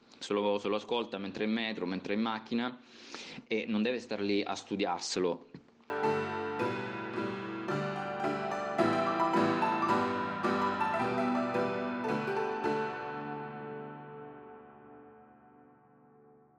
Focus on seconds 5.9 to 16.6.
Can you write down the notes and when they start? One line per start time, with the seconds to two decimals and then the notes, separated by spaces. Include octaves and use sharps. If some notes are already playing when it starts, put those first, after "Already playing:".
Already playing: G2 D3 A3 G4 A4 A5
6.03 G2 D3 A3 A4
6.59 B1 A2 G3 B4
7.13 B1 A2 G3
7.68 D2 D3 G3 D5
7.96 G5
8.20 G5
8.24 D2 D3 G3 E5
8.51 D5
8.78 A1 A2 E3 G3 B3 E5
8.93 G5
9.06 D6
9.19 B5
9.33 A1 A2 E3 G3 B3 B5
9.62 A5
9.82 D6
9.88 A1 G2 G3 B3 B5
10.43 A1 G2 G3 B3 D6
10.62 B5
10.80 A5
10.94 E5
10.99 E2 B2 G3 B3 G5
11.18 E5
11.35 D5
11.54 E2 B2 G3 B3 B4
12.04 A4
12.08 D2 D3 A3 B4
12.27 G4
12.36 A4
12.64 D2 D3 A3 A4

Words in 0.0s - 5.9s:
se lo, se lo ascolta mentre è in metro, mentre è in macchina e non deve star lì a studiarselo.